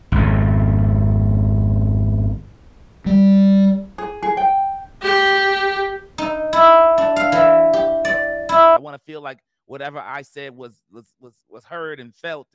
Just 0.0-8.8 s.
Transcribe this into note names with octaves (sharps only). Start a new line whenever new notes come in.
G#1 F2
G3
G#4
G#4
G5
G4
D#4
E4
D4
F5
E3
G4
D5
E4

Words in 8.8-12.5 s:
I want to feel like whatever I said was was was was heard and felt,